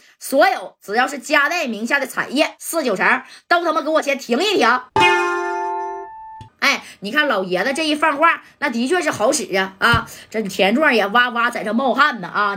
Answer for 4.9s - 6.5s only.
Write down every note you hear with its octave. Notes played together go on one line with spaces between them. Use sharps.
F4 G4 A5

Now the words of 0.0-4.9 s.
所有只要是家代名下的产业，四九城都他妈给我先停一停！